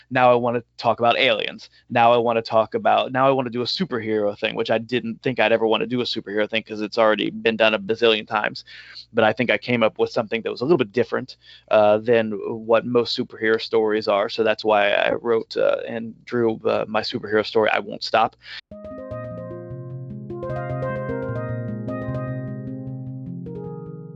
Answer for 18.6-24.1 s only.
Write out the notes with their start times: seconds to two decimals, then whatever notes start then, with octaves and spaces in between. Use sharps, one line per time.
18.71 G#3 D#5
18.85 D#5
18.91 C4
18.98 C5
19.11 A#2 D#5
19.24 D#5
19.31 F3
19.38 C5
19.51 F4
19.70 C3
19.90 C3
20.10 G#3
20.30 F4
20.43 C5
20.49 C3 D#5
20.56 F5
20.69 C3 D#5
20.82 C5
20.89 G#3
20.96 C5
21.09 C4 A#4
21.22 C5
21.28 A#2
21.36 D#5
21.49 A#2
21.68 G#3
21.88 C4 D#5
22.02 C5
22.08 C3
22.15 D#5
22.28 C3
22.48 G#3
22.67 C4
22.87 C3
23.07 C3
23.26 F3
23.46 D#4 A#4
23.55 G#4
23.64 D#3 A#4
23.86 D#3